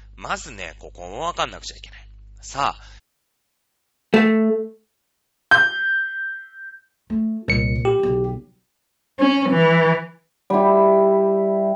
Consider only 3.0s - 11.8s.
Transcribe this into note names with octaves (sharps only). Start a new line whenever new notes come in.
A3
G6
A3
C2 A#2 C#7
G4
B1 D3
C#4
E3
G3 E4